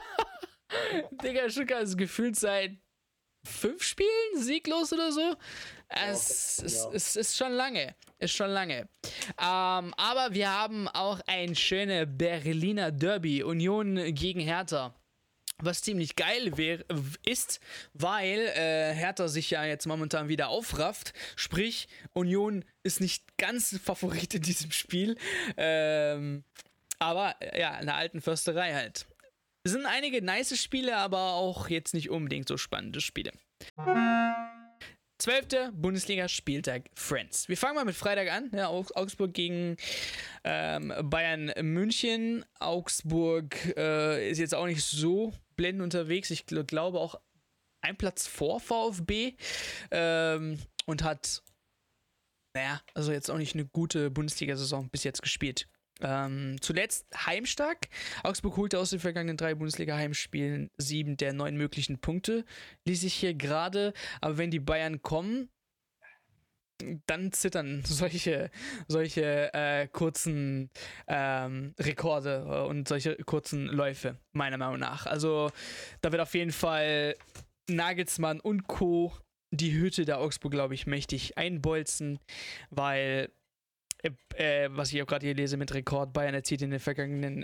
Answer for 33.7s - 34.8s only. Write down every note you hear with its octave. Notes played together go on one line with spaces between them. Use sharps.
D#3
F#4
A#3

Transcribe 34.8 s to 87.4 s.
Zwölfte Bundesliga-Spieltag Friends. Wir fangen mal mit Freitag an. Ja, Augsburg gegen ähm, Bayern München. Augsburg äh, ist jetzt auch nicht so blendend unterwegs. Ich gl glaube auch ein Platz vor VfB ähm, und hat, naja, also jetzt auch nicht eine gute Bundesliga-Saison bis jetzt gespielt. Ähm, zuletzt heimstark. Augsburg holte aus den vergangenen drei Bundesliga-Heimspielen sieben der neun möglichen Punkte. Ließ sich hier gerade, aber wenn die Bayern kommen, dann zittern solche, solche äh, kurzen ähm, Rekorde und solche kurzen Läufe, meiner Meinung nach. Also da wird auf jeden Fall Nagelsmann und Co. die Hütte der Augsburg, glaube ich, mächtig einbolzen, weil äh, äh, was ich auch gerade hier lese mit Rekord, Bayern erzielt in den vergangenen